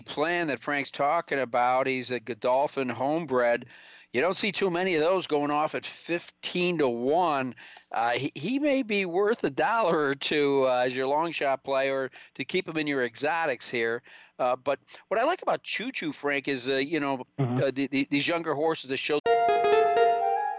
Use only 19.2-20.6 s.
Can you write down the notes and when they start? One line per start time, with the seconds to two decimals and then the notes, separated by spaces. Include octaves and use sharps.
19.26 A#4 F5
19.49 G#4
19.64 G#4
19.72 A4
19.97 A#4
20.20 G5
20.35 G#5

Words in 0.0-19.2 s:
plan that Frank's talking about. He's a Godolphin homebred. You don't see too many of those going off at 15 to 1. Uh, he, he may be worth a dollar or two uh, as your long shot player to keep him in your exotics here. Uh, but what I like about Choo Choo, Frank, is, uh, you know, mm-hmm. Uh, the, the, these younger horses that show